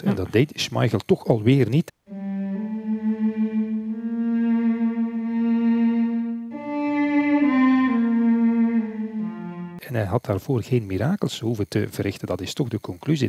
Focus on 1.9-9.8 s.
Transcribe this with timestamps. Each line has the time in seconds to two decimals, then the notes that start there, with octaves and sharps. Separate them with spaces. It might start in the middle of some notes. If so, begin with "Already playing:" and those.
2.10 G3
2.55 A3
3.89 A#3
5.21 A#3
6.55 D4
7.45 C4
7.89 A#3
8.79 A3
9.23 F3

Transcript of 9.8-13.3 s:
En hij had daarvoor geen mirakels hoeven te verrichten. Dat is toch de conclusie.